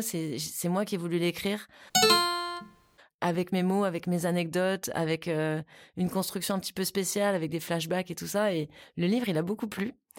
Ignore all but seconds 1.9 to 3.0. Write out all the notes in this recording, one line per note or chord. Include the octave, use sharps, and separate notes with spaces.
F#5
A4
F4